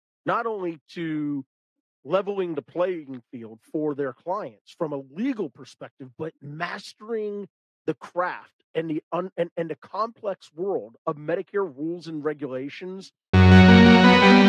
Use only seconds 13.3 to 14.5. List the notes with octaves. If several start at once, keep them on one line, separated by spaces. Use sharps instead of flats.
F#2
F#3
A#3
F#3
B3
G3